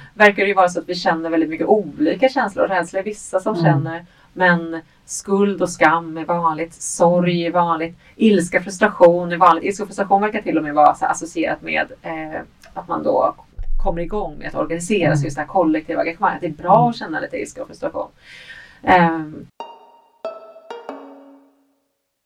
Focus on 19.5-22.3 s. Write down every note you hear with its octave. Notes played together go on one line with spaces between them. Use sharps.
A#5
E5
A#4
C#4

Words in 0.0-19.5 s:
verkar det ju vara så att vi känner väldigt mycket olika känslor. Rädsla är vissa som Mm. känner, men skuld och skam är vanligt, sorg är vanligt, ilska och frustration är vanligt. Ilska och frustration verkar till och med vara så associerat med eh, att man då kommer igång med att organisera sig, Mm. just det här kollektiva engagemanget. Det är bra att känna lite ilska och frustration. Ehm,